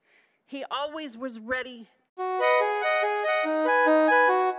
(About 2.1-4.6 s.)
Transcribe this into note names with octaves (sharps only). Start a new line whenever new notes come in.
F#4
B4 D#5 F#5
G#4
D#5 F#5
G#4
D#5 F#5
D#4
B4 G#5
D#4
B4 G#5
F#4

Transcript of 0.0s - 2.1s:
He always was ready